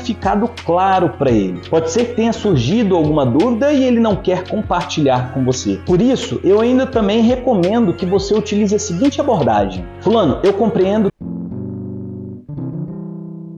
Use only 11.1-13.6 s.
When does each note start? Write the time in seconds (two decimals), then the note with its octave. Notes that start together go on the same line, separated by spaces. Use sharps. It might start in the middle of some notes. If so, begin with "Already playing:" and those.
11.21 F2 A2
11.51 G2 B2
12.49 D3
12.57 C3 E3
12.73 D3 F3
12.88 E3 G3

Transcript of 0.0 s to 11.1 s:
ficado claro para ele. Pode ser que tenha surgido alguma dúvida e ele não quer compartilhar com você. Por isso, eu ainda também recomendo que você utilize a seguinte abordagem: Fulano, eu compreendo